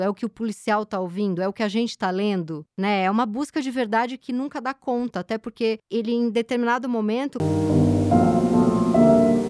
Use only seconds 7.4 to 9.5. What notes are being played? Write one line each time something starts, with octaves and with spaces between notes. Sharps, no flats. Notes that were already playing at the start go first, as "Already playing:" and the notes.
Already playing: G2 D#3
G1 G2 D#3
B1 A#2 F3 A3 C4 F5
B1 A#2 F3 A3 C4
D#2 D3 G3 A#3 E5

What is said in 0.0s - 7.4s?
É o que o policial tá ouvindo? É o que a gente tá lendo? Né? É uma busca de verdade que nunca dá conta, até porque ele em determinado momento